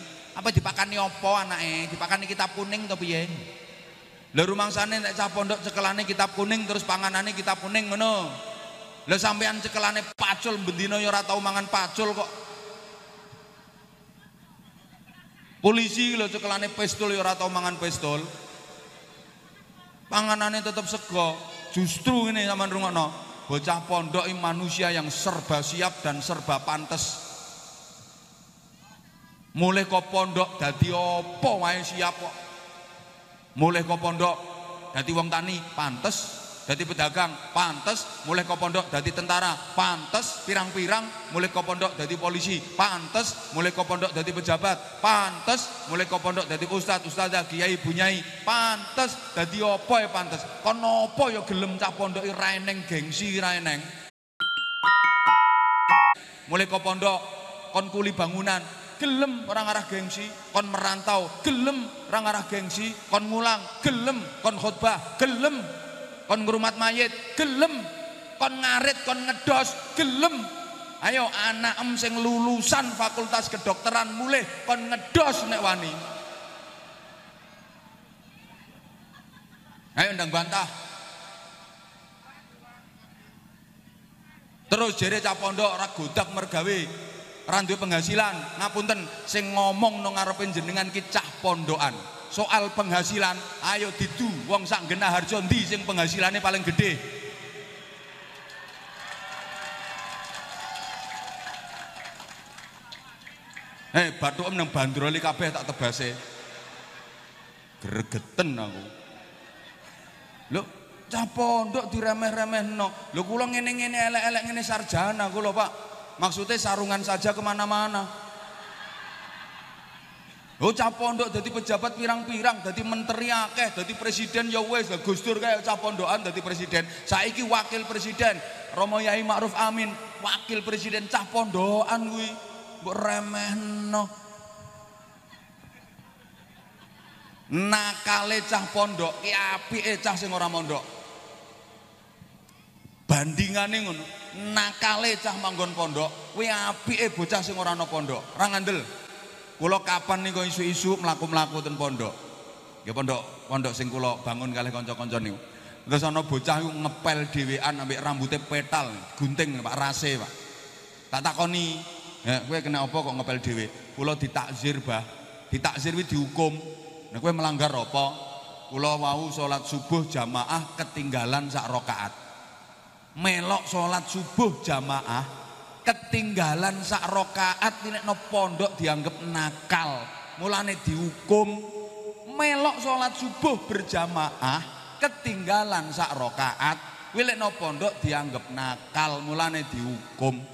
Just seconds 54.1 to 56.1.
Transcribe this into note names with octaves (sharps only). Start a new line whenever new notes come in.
F6 G7
F7
B5 D#6 F6 A#6
C#7
A5 B5 E6
G#5 A#5 C#6 A#6 C#7 E7